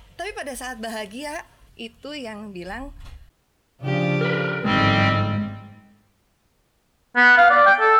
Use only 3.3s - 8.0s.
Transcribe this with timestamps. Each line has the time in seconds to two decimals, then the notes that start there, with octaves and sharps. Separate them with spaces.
3.82 C#3 F3 D4 F4 G4
4.21 A#4 B4
4.64 G1 F2 G#2 D#3 G3 G#3 C4
7.16 B3
7.37 F5
7.50 D5
7.66 G5
7.80 A4